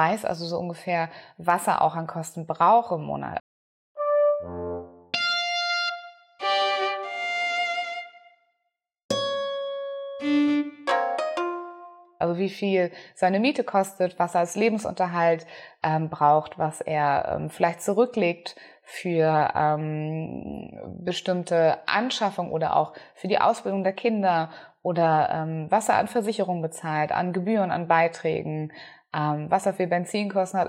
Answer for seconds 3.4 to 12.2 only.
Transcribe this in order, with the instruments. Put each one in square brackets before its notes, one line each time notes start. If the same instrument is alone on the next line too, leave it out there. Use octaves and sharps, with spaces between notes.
[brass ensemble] D5
F2
[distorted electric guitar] F5
[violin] G4 D5
F5
[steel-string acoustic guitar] C#5
[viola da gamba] D4
[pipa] A#3 C4 C#5
D#5
F4